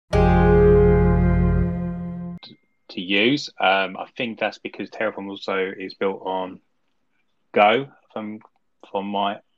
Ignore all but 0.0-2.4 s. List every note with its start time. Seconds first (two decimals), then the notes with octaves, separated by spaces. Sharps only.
0.13 G#1 F2 C3 F3 G#3 G4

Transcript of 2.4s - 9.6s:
to use. Um, I think that's because Terraform also is built on Go, from from my